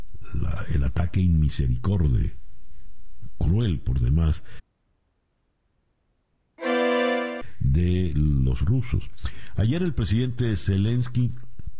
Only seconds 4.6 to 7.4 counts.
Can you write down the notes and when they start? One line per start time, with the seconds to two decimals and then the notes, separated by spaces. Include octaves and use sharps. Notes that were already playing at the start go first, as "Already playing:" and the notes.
6.62 B3 E4 C5 D5 F5